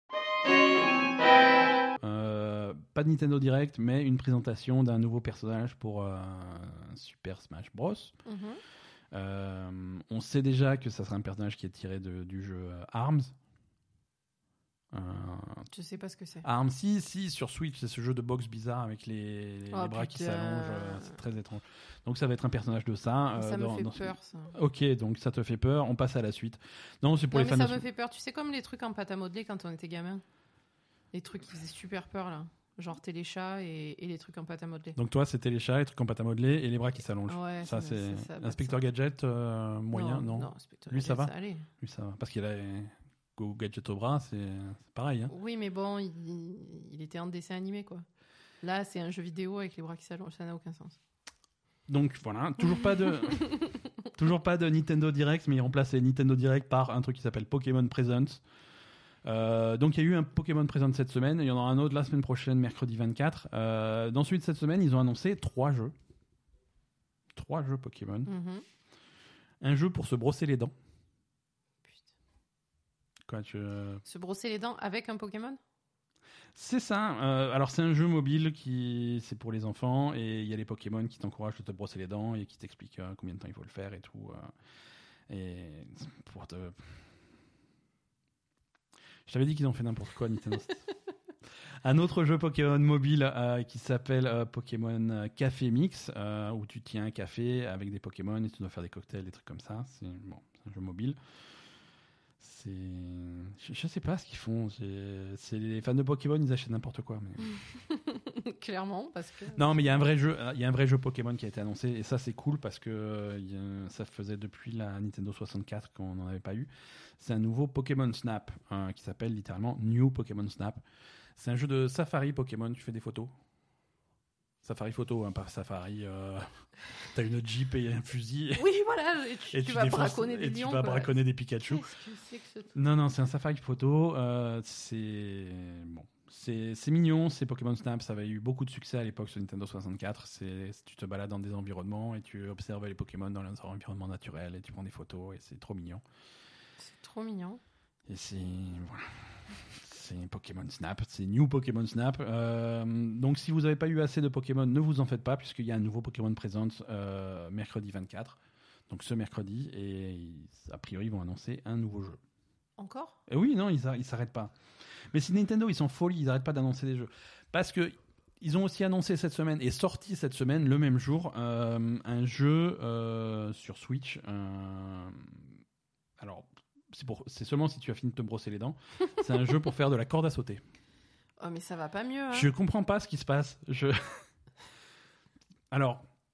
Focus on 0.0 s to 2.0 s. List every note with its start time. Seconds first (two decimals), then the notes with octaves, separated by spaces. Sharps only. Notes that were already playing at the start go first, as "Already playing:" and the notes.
0.12 D#5 C6
0.45 C#4 F#4 C#5
0.79 C4 G#5
1.19 C4 E4 B4 D#5 G5
1.54 G#5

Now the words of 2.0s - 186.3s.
Euh, pas de Nintendo Direct, mais une présentation d'un nouveau personnage pour euh, Super Smash Bros. Mhm. On sait déjà que ça sera un personnage qui est tiré de- du jeu euh, Arms. Euh, Je sais pas ce que c'est. Arms, si, si, sur Switch, c'est ce jeu de boxe bizarre avec les, les Oh, bras qui s'allongent. euh, C'est très étrange. Donc ça va être un personnage de ça. euh, ça me dans- fait dans peur, ça. Ok, donc ça te fait peur. On passe à la suite. Non, c'est pour Non, les mais fans ça me fait peur. Tu sais, comme les trucs en pâte à modeler quand on était gamin. Les trucs qui faisaient super peur, là. Genre téléchat et, et les trucs en pâte à modeler. Donc toi, les chats, les trucs en pâte à modeler et les bras qui s'allongent. Ouais, ça, c'est l'inspecteur gadget euh, moyen, non, Lui, ça va. Lui, ça va. Parce qu'il a Go gadget au bras, c'est c'est pareil. Hein. Oui, mais bon, il, il était en dessin animé, quoi. Là, c'est un jeu vidéo avec les bras qui s'allongent. Ça n'a aucun sens. Donc voilà, toujours pas de toujours pas de Nintendo Direct, mais ils remplacent les Nintendo Direct par un truc qui s'appelle Pokémon Presents. Euh, donc il y a eu un Pokémon Present cette semaine, il y en aura un autre la semaine prochaine, mercredi 24. Euh, de cette semaine, ils ont annoncé trois jeux. Trois jeux Pokémon. Mhm. Un jeu pour se brosser les dents. Putain. Quoi, tu... euh, Se brosser les dents avec un Pokémon? C'est ça. Euh, alors c'est un jeu mobile qui c'est pour les enfants et il y a les Pokémon qui t'encouragent de te brosser les dents et qui t'expliquent euh, combien de temps il faut le faire et tout. euh, et pour te... Je t'avais dit qu'ils ont fait n'importe quoi Nintendo. un autre jeu Pokémon mobile euh, qui s'appelle euh, Pokémon euh, Café Mix euh, où tu tiens un café avec des Pokémon et tu dois faire des cocktails, des trucs comme ça. C'est bon, c'est un jeu mobile. C'est, je, je sais pas ce qu'ils font. C'est les fans de Pokémon, ils achètent n'importe quoi. Mais... Clairement, parce que. Non, mais il y a un vrai jeu, il y a un vrai jeu Pokémon qui a été annoncé et ça c'est cool parce que euh, a- ça faisait depuis la Nintendo 64 qu'on n'en avait pas eu. C'est un nouveau Pokémon Snap hein, qui s'appelle littéralement New Pokémon Snap. C'est un jeu de Safari Pokémon. Tu fais des photos. Safari photo, hein, pas Safari. Euh... T'as une Jeep et un fusil Oui, voilà, et tu, et tu vas défonces- braconner des et tu vas quoi. braconner des Pikachu. Que que ce Non, non, c'est un Safari photo. euh, c'est bon, c'est mignon. C'est Pokémon Snap. Ça avait eu beaucoup de succès à l'époque sur Nintendo 64. C'est tu te balades dans des environnements et tu observes les Pokémon dans leurs environnements naturels et tu prends des photos et c'est trop mignon. C'est trop mignon. Et c'est voilà. C'est Pokémon Snap, c'est New Pokémon Snap. Euh, donc si vous n'avez pas eu assez de Pokémon, ne vous en faites pas, puisqu'il y a un nouveau Pokémon présent euh, mercredi 24. Donc ce mercredi, et ils- a priori ils vont annoncer un nouveau jeu. Encore? Et oui, non, ils s'arrêtent pas. Mais si Nintendo, ils sont folie, ils n'arrêtent pas d'annoncer des jeux. Parce que ils ont aussi annoncé cette semaine et sorti cette semaine, le même jour, euh, un jeu euh, sur Switch. alors, c'est seulement si tu as fini de te brosser les dents. C'est un jeu pour faire de la corde à sauter. Oh, mais ça va pas mieux. Hein. Je comprends pas ce qui se passe. Je... Alors,